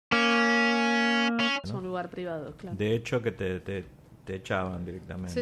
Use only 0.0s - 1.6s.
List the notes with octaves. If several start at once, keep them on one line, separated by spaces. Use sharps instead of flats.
A#3 C#4
C#4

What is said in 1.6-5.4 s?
es un lugar privado, claro. De hecho, que te, te, te echaban directamente.